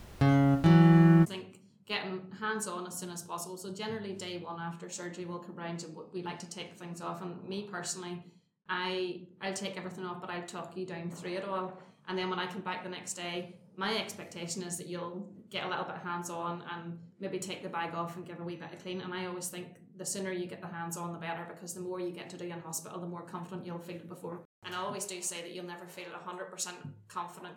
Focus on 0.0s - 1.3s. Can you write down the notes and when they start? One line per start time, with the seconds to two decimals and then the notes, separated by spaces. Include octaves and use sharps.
0.21 C#3
0.64 E3 F#3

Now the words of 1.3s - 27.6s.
think getting hands on as soon as possible. So generally, day one after surgery, we'll come round and we like to take things off. And me personally, I I'll take everything off, but I'll talk you down through it all. And then when I come back the next day, my expectation is that you'll get a little bit hands on and maybe take the bag off and give a wee bit of clean. And I always think the sooner you get the hands on, the better, because the more you get to do in hospital, the more confident you'll feel before. And I always do say that you'll never feel 100% confident